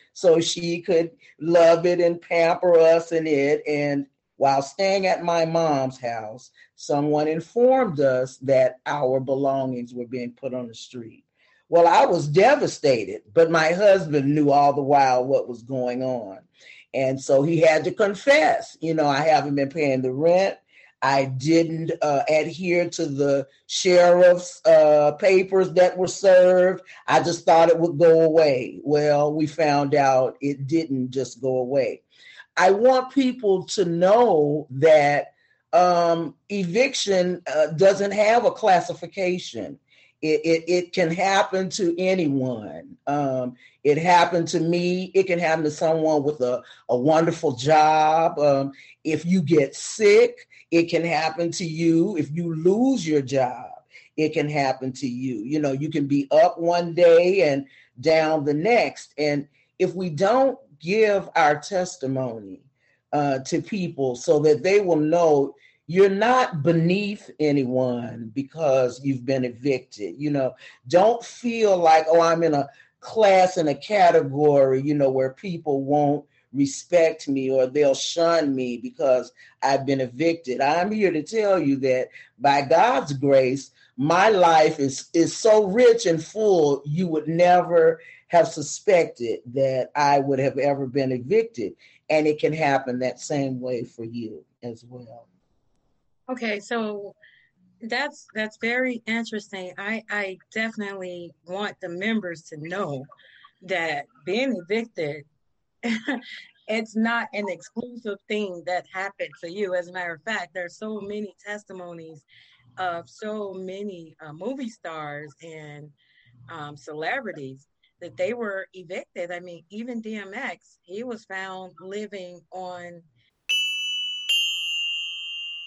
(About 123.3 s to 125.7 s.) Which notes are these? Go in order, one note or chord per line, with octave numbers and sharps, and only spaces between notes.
E7 F#7
F7 G7